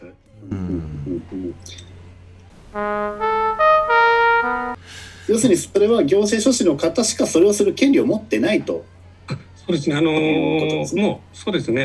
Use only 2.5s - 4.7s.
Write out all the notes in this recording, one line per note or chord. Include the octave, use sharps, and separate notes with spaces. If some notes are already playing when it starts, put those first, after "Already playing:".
G#3
A4
D#5
A#4
B3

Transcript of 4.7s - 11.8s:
要するにそれは行政書士の方しかそれをする権利を持ってないと。そうですね。あのいうことですねもうそうですね。